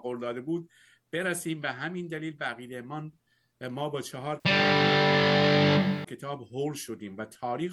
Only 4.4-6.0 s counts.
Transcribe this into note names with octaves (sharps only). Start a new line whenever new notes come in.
D3 G3